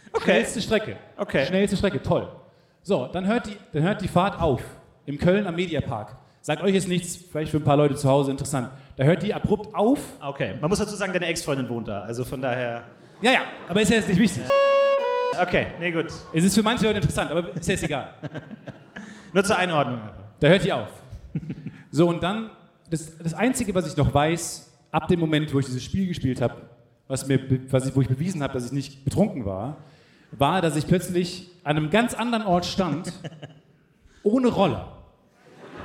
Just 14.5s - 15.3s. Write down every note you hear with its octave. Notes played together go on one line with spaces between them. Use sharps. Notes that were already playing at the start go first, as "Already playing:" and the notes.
Already playing: C#5
B4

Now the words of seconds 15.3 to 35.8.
Okay, nee, gut. Es ist für manche Leute interessant, aber ist jetzt egal. Nur zur Einordnung. Da hört die auf. So, und dann, das, das Einzige, was ich noch weiß, ab dem Moment, wo ich dieses Spiel gespielt habe, was mir, was ich, wo ich bewiesen habe, dass ich nicht betrunken war, war, dass ich plötzlich an einem ganz anderen Ort stand, ohne Roller,